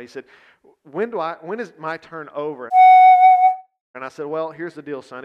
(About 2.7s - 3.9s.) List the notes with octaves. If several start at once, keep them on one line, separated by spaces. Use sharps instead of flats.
F#5